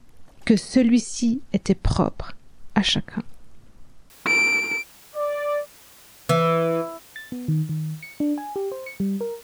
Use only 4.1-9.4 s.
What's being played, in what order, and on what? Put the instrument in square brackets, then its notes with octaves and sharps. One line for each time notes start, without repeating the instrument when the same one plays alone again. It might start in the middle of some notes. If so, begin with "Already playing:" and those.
[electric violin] D7
[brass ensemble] D5
[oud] E3
[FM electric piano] A6
B3
D#3
D#3
C#7
D4
G#5
G4
C5
C#7
G3
A#4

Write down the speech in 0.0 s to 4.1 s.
que celui-ci était propre à chacun.